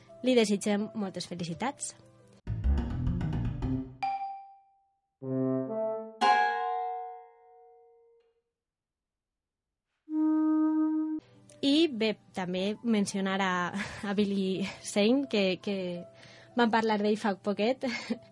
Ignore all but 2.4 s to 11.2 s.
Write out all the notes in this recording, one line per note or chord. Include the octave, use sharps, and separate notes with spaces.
A1
C#2
A#3
E1
F3
D#2
A#1
D3
C3
G5
C3
A3
A#4 C5 F#5 G#5
D#4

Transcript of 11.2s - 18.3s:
I bé, també mencionar a, a Billy Zane, que, que vam parlar d'ell fa poquet,